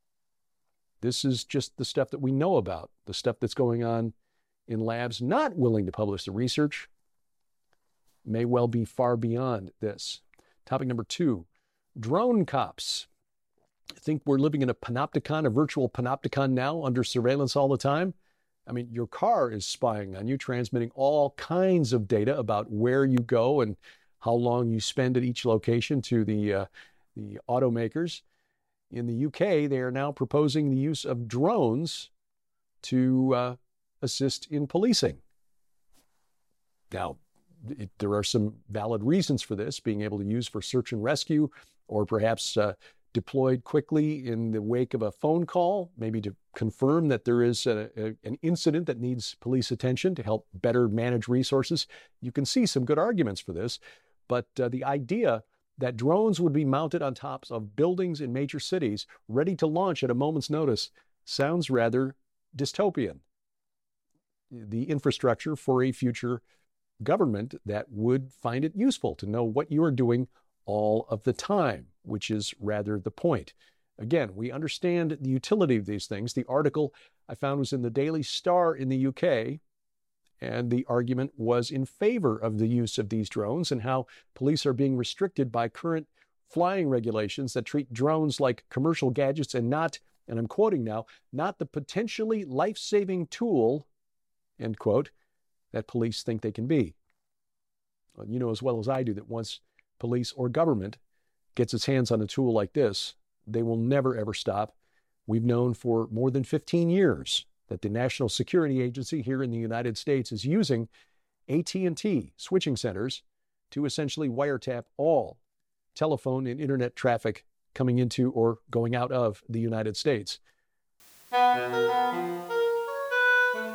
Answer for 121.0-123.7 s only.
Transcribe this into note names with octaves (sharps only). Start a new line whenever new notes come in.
B3
B2
A#4
B3
F3
A#4
C#5
B4
A3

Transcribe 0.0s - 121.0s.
This is just the stuff that we know about, the stuff that's going on in labs not willing to publish the research may well be far beyond this. Topic number two drone cops. I think we're living in a panopticon, a virtual panopticon now, under surveillance all the time. I mean, your car is spying on you, transmitting all kinds of data about where you go and how long you spend at each location to the uh, the automakers. In the UK, they are now proposing the use of drones to uh, assist in policing. Now, it, there are some valid reasons for this, being able to use for search and rescue, or perhaps uh, deployed quickly in the wake of a phone call, maybe to confirm that there is a, a, an incident that needs police attention to help better manage resources. You can see some good arguments for this, but uh, the idea that drones would be mounted on tops of buildings in major cities, ready to launch at a moment's notice, sounds rather dystopian. The infrastructure for a future government that would find it useful to know what you are doing all of the time, which is rather the point. Again, we understand the utility of these things. The article I found was in the Daily Star in the UK, and the argument was in favor of the use of these drones and how police are being restricted by current flying regulations that treat drones like commercial gadgets and not, and I'm quoting now, not the potentially life saving tool, end quote, that police think they can be. Well, you know as well as I do that once police or government gets its hands on a tool like this, they will never ever stop. We've known for more than 15 years that the National Security Agency here in the United States is using AT&T switching centers to essentially wiretap all telephone and internet traffic coming into or going out of the United States.